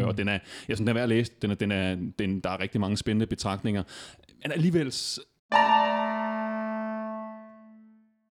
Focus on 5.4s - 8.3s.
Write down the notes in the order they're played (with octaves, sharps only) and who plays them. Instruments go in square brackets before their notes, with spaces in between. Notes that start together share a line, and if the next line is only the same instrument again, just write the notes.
[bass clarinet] A3 [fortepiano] D5 A5 A#5